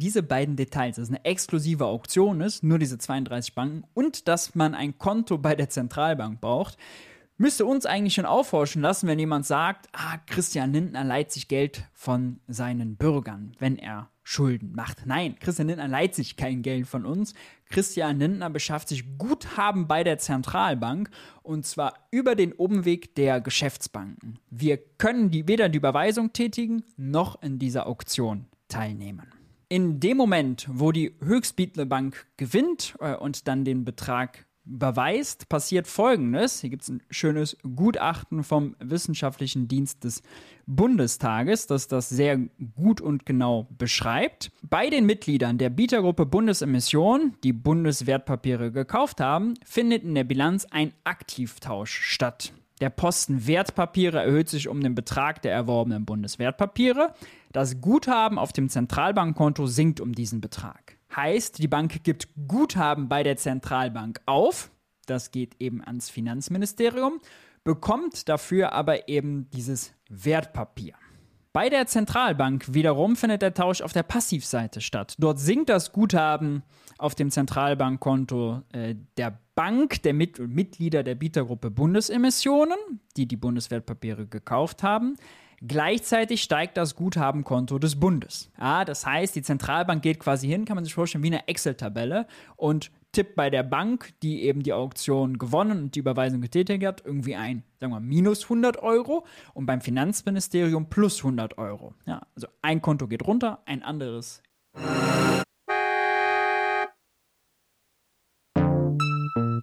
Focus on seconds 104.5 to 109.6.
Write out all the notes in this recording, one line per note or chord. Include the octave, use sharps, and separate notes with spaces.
F#2 C3 D#3 E6 F6
F#4 G#4 D#5 G5
F2 D3
E6
A#2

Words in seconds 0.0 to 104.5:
diese beiden Details, dass es eine exklusive Auktion ist, nur diese 32 Banken und dass man ein Konto bei der Zentralbank braucht, müsste uns eigentlich schon aufhorchen lassen, wenn jemand sagt, ah, Christian Lindner leiht sich Geld von seinen Bürgern, wenn er Schulden macht. Nein, Christian Lindner leiht sich kein Geld von uns. Christian Lindner beschafft sich Guthaben bei der Zentralbank und zwar über den Umweg der Geschäftsbanken. Wir können die, weder die Überweisung tätigen noch in dieser Auktion teilnehmen. In dem Moment, wo die höchstbietende Bank gewinnt äh, und dann den Betrag überweist, passiert Folgendes. Hier gibt es ein schönes Gutachten vom Wissenschaftlichen Dienst des Bundestages, das das sehr gut und genau beschreibt. Bei den Mitgliedern der Bietergruppe Bundesemission, die Bundeswertpapiere gekauft haben, findet in der Bilanz ein Aktivtausch statt. Der Posten Wertpapiere erhöht sich um den Betrag der erworbenen Bundeswertpapiere. Das Guthaben auf dem Zentralbankkonto sinkt um diesen Betrag. Heißt, die Bank gibt Guthaben bei der Zentralbank auf. Das geht eben ans Finanzministerium, bekommt dafür aber eben dieses Wertpapier. Bei der Zentralbank wiederum findet der Tausch auf der Passivseite statt. Dort sinkt das Guthaben auf dem Zentralbankkonto äh, der Bank, der Mit Mitglieder der Bietergruppe Bundesemissionen, die die Bundeswertpapiere gekauft haben. Gleichzeitig steigt das Guthabenkonto des Bundes. Ja, das heißt, die Zentralbank geht quasi hin, kann man sich vorstellen, wie eine Excel-Tabelle und tippt bei der Bank, die eben die Auktion gewonnen und die Überweisung getätigt hat, irgendwie ein, sagen wir, minus 100 Euro und beim Finanzministerium plus 100 Euro. Ja, also ein Konto geht runter, ein anderes